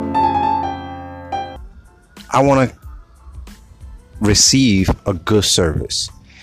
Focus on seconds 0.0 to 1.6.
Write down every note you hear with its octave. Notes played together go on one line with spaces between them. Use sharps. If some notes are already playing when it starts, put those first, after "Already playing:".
Already playing: F2 C#3 F3 A3
A5
G#5
G#5
A5
G5
G5